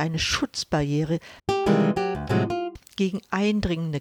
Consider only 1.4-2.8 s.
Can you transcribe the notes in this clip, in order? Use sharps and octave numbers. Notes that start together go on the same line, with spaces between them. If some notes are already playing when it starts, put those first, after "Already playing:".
G4
C3 D#3 E3 G3 G#3 A#3
F#3 G4
D2
A2 C3 F3 F#3 G#3
F4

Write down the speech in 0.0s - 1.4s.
eine Schutzbarriere